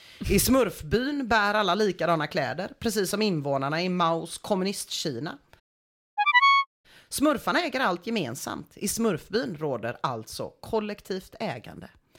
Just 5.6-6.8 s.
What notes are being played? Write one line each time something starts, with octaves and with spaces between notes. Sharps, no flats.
G#5
D6
B5
C#6